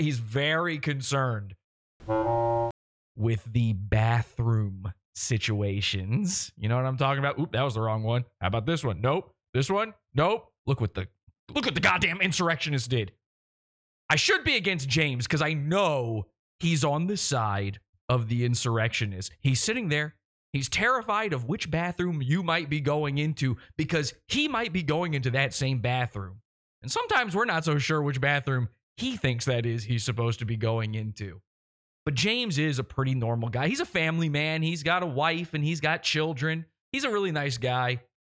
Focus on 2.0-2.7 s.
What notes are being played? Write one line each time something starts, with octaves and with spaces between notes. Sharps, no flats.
A2
A#2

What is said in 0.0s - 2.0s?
He's very concerned